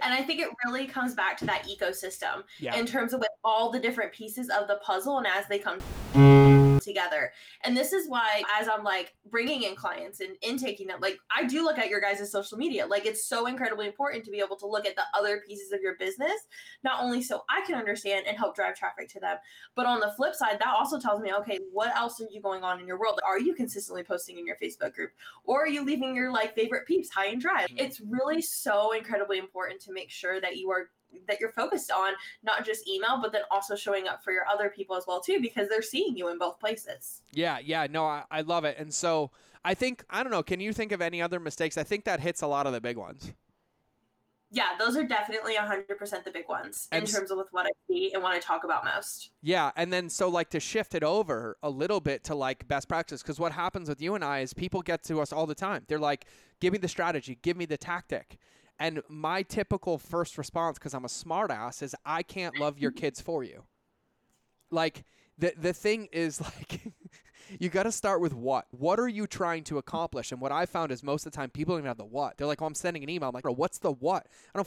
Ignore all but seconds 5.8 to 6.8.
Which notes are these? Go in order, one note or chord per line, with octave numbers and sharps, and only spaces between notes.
C#3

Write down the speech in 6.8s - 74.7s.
together. And this is why, as I'm like bringing in clients and intaking them, like I do look at your guys' social media. Like it's so incredibly important to be able to look at the other pieces of your business, not only so I can understand and help drive traffic to them, but on the flip side, that also tells me, okay, what else are you going on in your world? Are you consistently posting in your Facebook group? Or are you leaving your like favorite peeps high and dry? Mhm. It's really so incredibly important to make sure that you are that you're focused on not just email, but then also showing up for your other people as well too, because they're seeing you in both places. Yeah, yeah, no, I, I love it. And so I think I don't know, can you think of any other mistakes? I think that hits a lot of the big ones. Yeah, those are definitely 100% the big ones in And terms of with what I see and want to talk about most. Yeah, and then so like to shift it over a little bit to like best practice because what happens with you and I is people get to us all the time. They're like, "Give me the strategy, give me the tactic." And my typical first response because I'm a smartass is I can't love your kids for you. Like the the thing is like you got to start with what. What are you trying to accomplish? And what I found is most of the time people don't even have the what. They're like, "Oh, I'm sending an email." I'm like, "Bro, what's the what?" I don't